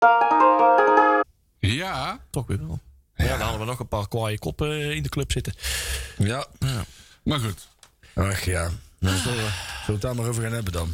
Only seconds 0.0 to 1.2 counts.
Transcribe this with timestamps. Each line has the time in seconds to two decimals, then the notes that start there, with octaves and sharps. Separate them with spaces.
0.02 A#3 F5
0.21 G#5
0.31 D#4
0.40 C5
0.59 A#3
0.78 G#4
0.87 D#4
0.97 G#4